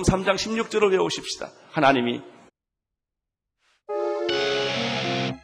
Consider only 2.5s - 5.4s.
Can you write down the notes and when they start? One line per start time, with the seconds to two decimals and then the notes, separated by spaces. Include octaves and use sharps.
3.89 F4 G#4 A4 D5
4.30 C2 C#4 G#4 E5 F#5 G#5 C7
4.75 A#3
5.04 C4 F4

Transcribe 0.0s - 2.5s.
3장 16절을 외우십시다. 하나님이